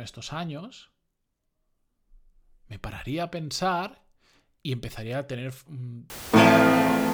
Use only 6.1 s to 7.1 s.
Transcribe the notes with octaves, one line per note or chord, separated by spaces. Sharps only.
E2 A2 F3 A3 C4